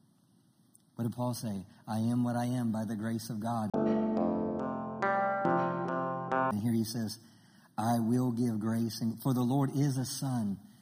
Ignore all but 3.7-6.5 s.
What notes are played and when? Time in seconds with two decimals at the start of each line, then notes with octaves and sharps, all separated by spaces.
3.74 G1 A3
4.17 F2
4.59 C3
5.02 G3
5.45 C3 F3
5.88 C3
6.32 C3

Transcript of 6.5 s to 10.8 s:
And here he says, I will give grace, and for the Lord is a sun